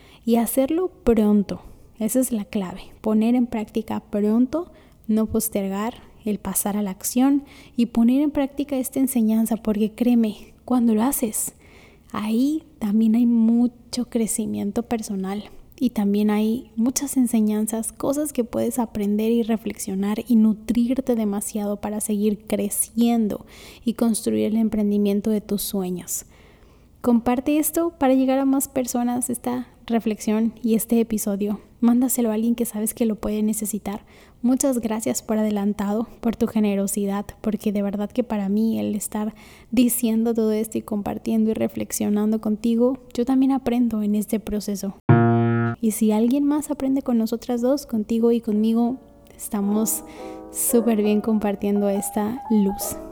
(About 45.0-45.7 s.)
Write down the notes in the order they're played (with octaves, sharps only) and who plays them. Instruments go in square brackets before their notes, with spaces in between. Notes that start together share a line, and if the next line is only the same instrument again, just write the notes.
[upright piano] A#2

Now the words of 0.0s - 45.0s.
Y hacerlo pronto. Esa es la clave. Poner en práctica pronto no postergar el pasar a la acción y poner en práctica esta enseñanza, porque créeme, cuando lo haces, ahí también hay mucho crecimiento personal y también hay muchas enseñanzas, cosas que puedes aprender y reflexionar y nutrirte demasiado para seguir creciendo y construir el emprendimiento de tus sueños. Comparte esto para llegar a más personas esta reflexión y este episodio. Mándaselo a alguien que sabes que lo puede necesitar. Muchas gracias por adelantado, por tu generosidad, porque de verdad que para mí el estar diciendo todo esto y compartiendo y reflexionando contigo, yo también aprendo en este proceso.